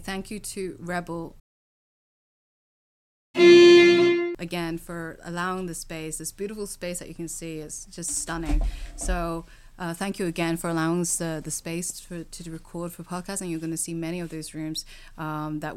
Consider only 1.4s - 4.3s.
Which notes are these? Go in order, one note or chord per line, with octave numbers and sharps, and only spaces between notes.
F4